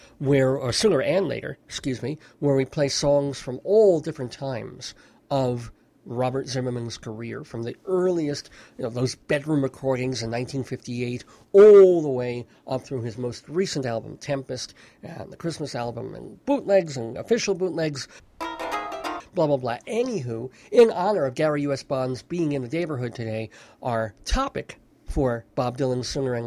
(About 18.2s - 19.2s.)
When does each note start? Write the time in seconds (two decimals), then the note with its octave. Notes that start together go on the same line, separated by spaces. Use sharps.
18.41 E4 G#4 A#4
18.59 C3 E3 A#3 D4
18.72 D#3 A#3 G#4 E5
18.92 G4 E5
19.04 D3 D#3 D#4 F4